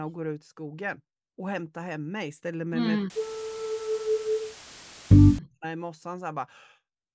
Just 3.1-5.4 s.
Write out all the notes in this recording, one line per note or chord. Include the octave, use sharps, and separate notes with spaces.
A4
G1 D4